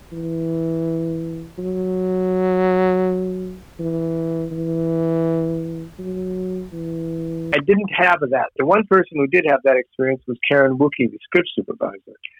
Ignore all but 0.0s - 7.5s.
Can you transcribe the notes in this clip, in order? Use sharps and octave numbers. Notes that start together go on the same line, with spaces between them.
E3
F#3
E3
E3
F#3
E3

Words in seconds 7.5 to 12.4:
I didn't have that. The one person who did have that experience was Karen Wookie, the script supervisor,